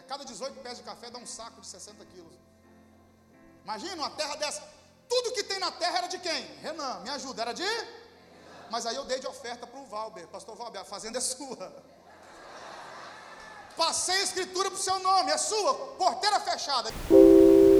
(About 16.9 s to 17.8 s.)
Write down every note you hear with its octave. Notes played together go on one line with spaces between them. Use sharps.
E4 G4 C5